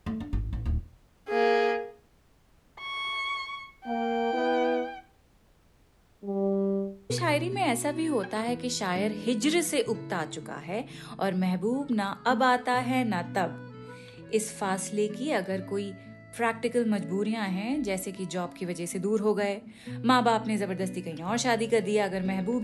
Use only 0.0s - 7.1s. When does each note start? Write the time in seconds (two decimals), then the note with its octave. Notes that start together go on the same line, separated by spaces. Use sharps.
0.06 A3
0.20 D4
0.33 G#1
0.53 A1
0.66 D1
1.29 A#3 G#4
2.80 C#6
3.86 A#3 G5
4.33 B3 E4
6.25 G3